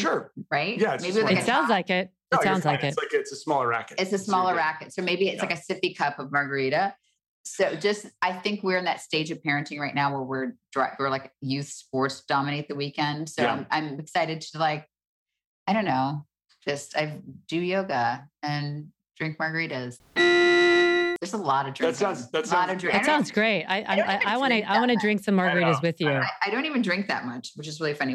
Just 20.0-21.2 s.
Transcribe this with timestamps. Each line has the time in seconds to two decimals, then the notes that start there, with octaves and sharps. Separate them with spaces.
20.17 F4 B6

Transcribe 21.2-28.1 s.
There's a lot of drinks. That sounds that sounds, that sounds great. I I want to I want to drink some margaritas with you. I, I, don't even drink that much, which is really funny.